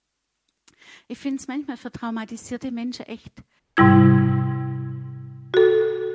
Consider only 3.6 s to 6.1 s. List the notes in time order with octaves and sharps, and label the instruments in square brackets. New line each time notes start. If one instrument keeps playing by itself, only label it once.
[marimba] G#2 C3 G3 E4 G#6
F#4 A4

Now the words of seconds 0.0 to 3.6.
ich finde es manchmal für traumatisierte Menschen echt